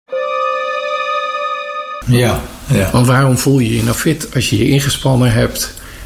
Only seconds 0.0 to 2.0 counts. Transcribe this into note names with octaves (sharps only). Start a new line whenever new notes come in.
C5 D5 D#6